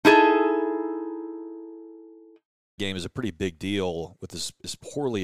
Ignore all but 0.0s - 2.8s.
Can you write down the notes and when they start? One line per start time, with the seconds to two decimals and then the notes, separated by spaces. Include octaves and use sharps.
0.05 D#4 E4 G#4 A4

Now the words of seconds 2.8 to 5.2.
game is a pretty big deal with as, as poorly